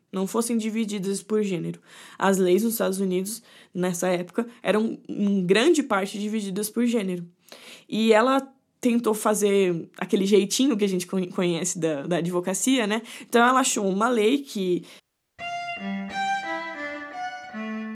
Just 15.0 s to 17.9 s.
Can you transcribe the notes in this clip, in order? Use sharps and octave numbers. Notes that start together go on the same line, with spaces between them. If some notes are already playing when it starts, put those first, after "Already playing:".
F5
G3
G5
E4
D4
F#5
A3